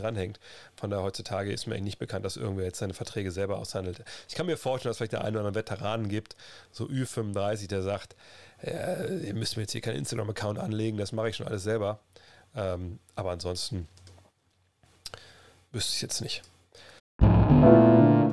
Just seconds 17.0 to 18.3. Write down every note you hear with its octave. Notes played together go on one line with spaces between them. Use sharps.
B1 G#2 F3
D#1 D3 B3
A#2 A3 B3 E4 F4
D3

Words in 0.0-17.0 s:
dranhängt. Von daher heutzutage ist mir eigentlich nicht bekannt, dass irgendwer jetzt seine Verträge selber aushandelt. Ich kann mir vorstellen, dass es vielleicht der eine oder andere Veteranen gibt, so Ü35, der sagt, äh, ihr müsst mir jetzt hier keinen Instagram-Account anlegen, das mache ich schon alles selber. Ähm, aber ansonsten wüsste ich jetzt nicht.